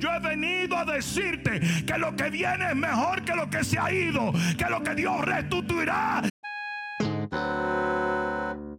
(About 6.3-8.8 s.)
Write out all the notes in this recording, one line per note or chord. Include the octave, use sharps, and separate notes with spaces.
G#5
G#2 D3 G#3
D2 F#3 C4 B4